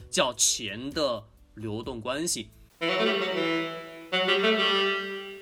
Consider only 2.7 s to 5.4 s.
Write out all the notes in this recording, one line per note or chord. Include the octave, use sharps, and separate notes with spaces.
E3
F#3
A3
G3
F#3
E3
F#3
G3
A3
G3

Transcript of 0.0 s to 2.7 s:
叫钱的流动关系。